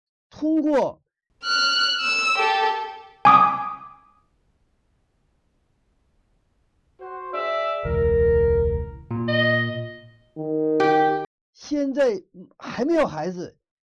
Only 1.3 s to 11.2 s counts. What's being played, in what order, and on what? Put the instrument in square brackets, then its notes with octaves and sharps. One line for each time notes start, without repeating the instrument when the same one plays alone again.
[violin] F6 F#6
E6
G4 A4
[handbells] G#5 D6 D#6
[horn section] F#4 C5
G#4 D5 E5
[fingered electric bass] E1 C#2 E3 [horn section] A#4
[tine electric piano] A#2
[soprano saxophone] D#5
[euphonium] D#3
[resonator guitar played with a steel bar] G4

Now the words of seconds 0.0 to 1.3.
通过